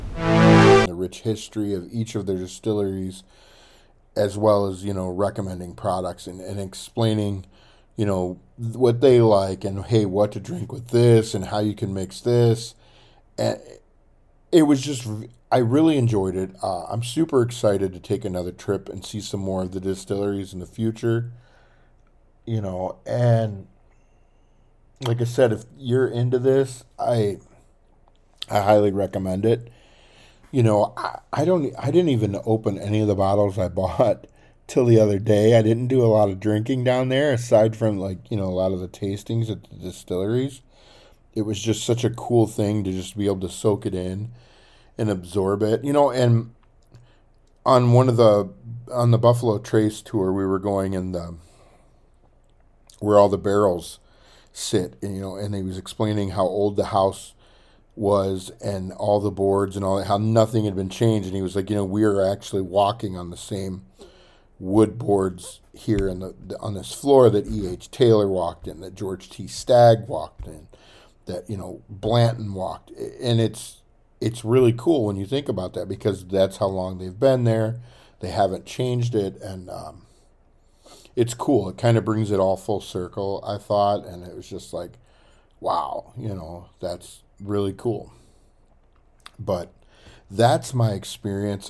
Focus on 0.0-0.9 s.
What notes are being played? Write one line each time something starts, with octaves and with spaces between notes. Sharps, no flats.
A2 E3
G4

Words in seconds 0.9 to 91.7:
the rich history of each of their distilleries, as well as you know recommending products and, and explaining, you know, what they like and hey, what to drink with this and how you can mix this. And it was just I really enjoyed it. Uh, I'm super excited to take another trip and see some more of the distilleries in the future. You know, and like I said, if you're into this, I I highly recommend it. You know, I, I don't I didn't even open any of the bottles I bought till the other day. I didn't do a lot of drinking down there aside from like, you know, a lot of the tastings at the distilleries. It was just such a cool thing to just be able to soak it in and absorb it. You know, and on one of the on the Buffalo Trace tour, we were going in the where all the barrels sit, and you know, and he was explaining how old the house was and all the boards and all how nothing had been changed, and he was like, you know, we are actually walking on the same wood boards here in the, on this floor that E. H. Taylor walked in, that George T. Stagg walked in, that you know Blanton walked, and it's it's really cool when you think about that because that's how long they've been there. They haven't changed it, and um, it's cool. It kind of brings it all full circle, I thought, and it was just like, wow, you know, that's really cool. But that's my experience